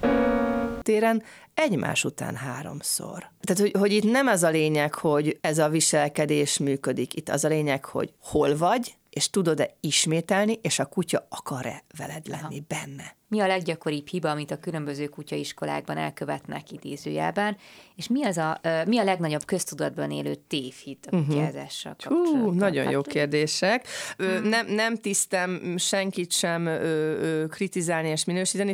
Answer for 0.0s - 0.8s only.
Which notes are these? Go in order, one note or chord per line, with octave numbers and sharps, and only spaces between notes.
A#3 B3 C#4